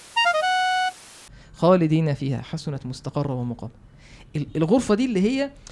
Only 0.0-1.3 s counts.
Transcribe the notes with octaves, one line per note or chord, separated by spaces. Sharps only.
A#5
F5
D#5
F#5